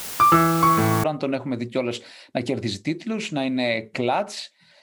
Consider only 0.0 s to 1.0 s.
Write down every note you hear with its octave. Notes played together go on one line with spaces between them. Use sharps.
D6
E3 E6
C#6
A2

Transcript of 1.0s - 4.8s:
Durant τον έχουμε δει κιόλας να κερδίζει τίτλους να είναι clutch.